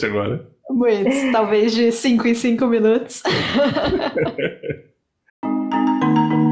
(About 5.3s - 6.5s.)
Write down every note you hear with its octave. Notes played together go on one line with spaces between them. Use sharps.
G#3 C4 D#4
G#3 C4 D#4 A#5
A#5
D#3 A#3 D#4 C6
A#5
D#3 A#3 D#4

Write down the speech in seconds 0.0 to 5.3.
agora. Muitos, talvez de 5 em 5 minutos.